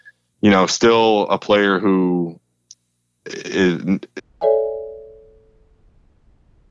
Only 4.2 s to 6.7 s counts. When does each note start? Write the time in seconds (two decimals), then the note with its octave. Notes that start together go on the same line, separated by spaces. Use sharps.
4.41 A4 C#5 D5 E5 G#5